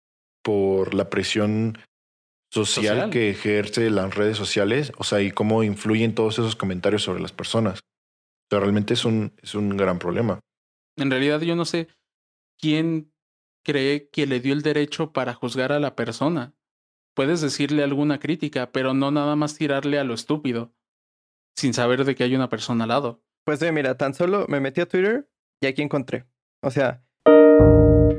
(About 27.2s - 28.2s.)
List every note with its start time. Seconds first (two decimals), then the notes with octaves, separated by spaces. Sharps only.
27.26 D4 A#4 D#5
27.60 A1 D#2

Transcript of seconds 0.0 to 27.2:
por la presión social, Social. que ejerce las redes sociales. O sea, y cómo influyen todos esos comentarios sobre las personas. O sea, realmente es un, es un gran problema. En realidad yo no sé quién cree que le dio el derecho para juzgar a la persona. Puedes decirle alguna crítica, pero no nada más tirarle a lo estúpido, sin saber de que hay una persona al lado. Pues eh, mira, tan solo me metí a Twitter y aquí encontré. O sea,